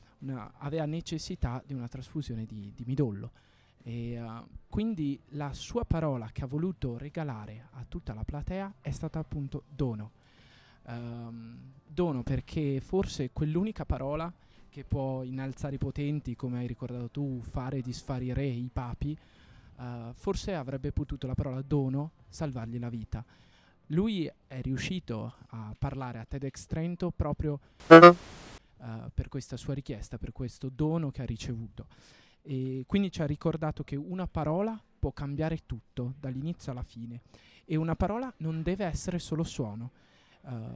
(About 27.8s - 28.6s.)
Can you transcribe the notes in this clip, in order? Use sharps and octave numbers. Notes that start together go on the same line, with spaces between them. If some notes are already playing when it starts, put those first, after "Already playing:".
E3
F3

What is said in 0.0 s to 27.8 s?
una, aveva necessità di una trasfusione di, di midollo. E, uh, quindi la sua parola che ha voluto regalare a tutta la platea è stata appunto dono. Um, dono perché forse quell'unica parola che può innalzare i potenti, come hai ricordato tu, fare disfare i re, i papi, uh, forse avrebbe potuto la parola dono salvargli la vita. Lui è riuscito a parlare a TEDx Trento proprio